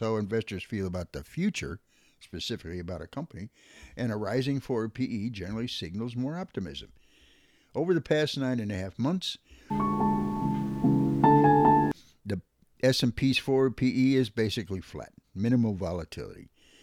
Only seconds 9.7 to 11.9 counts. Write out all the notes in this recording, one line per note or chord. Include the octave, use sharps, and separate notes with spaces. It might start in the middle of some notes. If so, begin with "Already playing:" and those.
Already playing: D3 G#3 A5
C#6
D3 G#3 A5
C#3 E3 G#3
C#3 E3 G#3
D3 A3 A5
G#5
D3 A3 A5